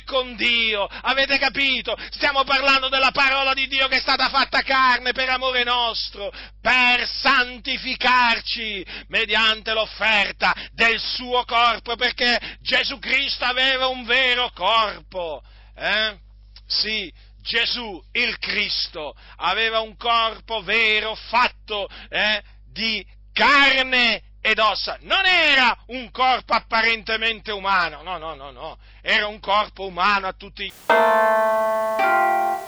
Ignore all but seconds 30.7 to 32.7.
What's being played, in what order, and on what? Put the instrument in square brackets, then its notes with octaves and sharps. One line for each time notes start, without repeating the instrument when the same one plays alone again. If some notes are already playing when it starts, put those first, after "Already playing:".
[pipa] A3 A#3 [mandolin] C5
[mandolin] F4 G4